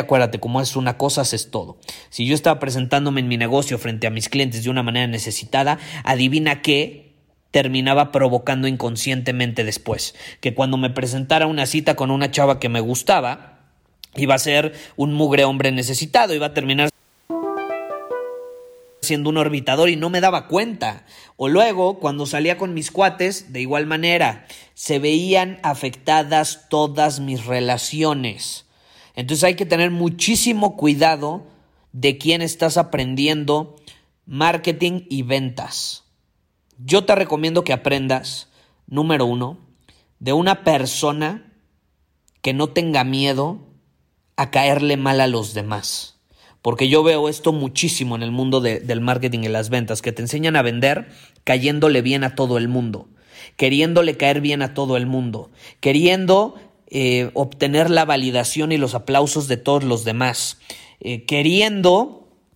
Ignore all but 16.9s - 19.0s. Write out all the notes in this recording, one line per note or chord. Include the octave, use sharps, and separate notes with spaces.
E4
G4
G5
E5
D5
B4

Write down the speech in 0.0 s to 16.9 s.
acuérdate, como es una cosa, haces todo. Si yo estaba presentándome en mi negocio frente a mis clientes de una manera necesitada, adivina qué terminaba provocando inconscientemente después. Que cuando me presentara una cita con una chava que me gustaba, iba a ser un mugre hombre necesitado, iba a terminar